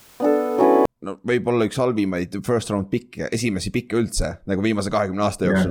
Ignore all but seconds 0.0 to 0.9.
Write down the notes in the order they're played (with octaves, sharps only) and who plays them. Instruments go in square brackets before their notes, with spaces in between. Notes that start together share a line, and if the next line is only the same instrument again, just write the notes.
[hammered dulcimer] B3 D4 A4
F#3 C#4 E4 B4